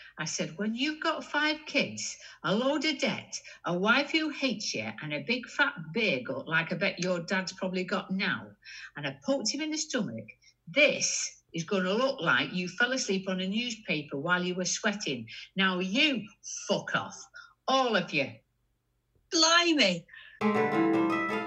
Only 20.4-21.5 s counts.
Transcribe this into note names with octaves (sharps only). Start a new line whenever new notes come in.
G#3 A3 G4
D3 G3 A3 B4
E3 G3 F4
G3 D4 C5
D#5 E5
E4 A4 D#5 F5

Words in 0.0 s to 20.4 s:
I said, when you've got five kids, a load of debt, a wife who hates you, and a big fat beer gut like I bet your dad's probably got now, and I poked him in the stomach, this is going to look like you fell asleep on a newspaper while you were sweating. Now you fuck off, all of you. Blimey.